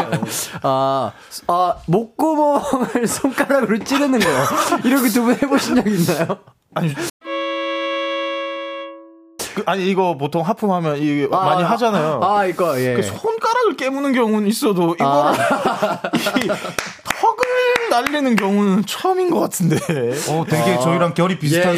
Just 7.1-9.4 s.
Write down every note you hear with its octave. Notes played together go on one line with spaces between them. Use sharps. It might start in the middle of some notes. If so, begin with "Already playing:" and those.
E4 C#5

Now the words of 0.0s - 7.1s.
아, 아, 목구멍을 손가락으로 찌르는 거. 이렇게 두 분 해보신 적 있나요? 아니,